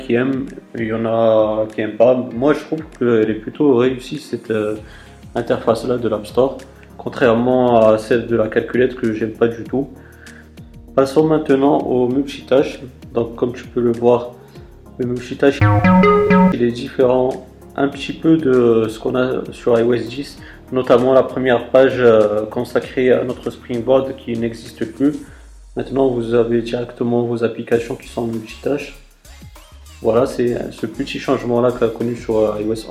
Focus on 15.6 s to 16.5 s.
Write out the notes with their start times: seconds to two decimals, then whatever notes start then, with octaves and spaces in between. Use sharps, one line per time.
15.61 G#2
15.84 F#3
16.03 G#4
16.30 F#3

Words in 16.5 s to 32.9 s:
il est différent un petit peu de ce qu'on a sur iOS 10, notamment la première page euh, consacrée à notre Springboard qui n'existe plus. Maintenant vous avez directement vos applications qui sont multitâche. Voilà, c'est ce petit changement là qu'a connu sur euh, iOS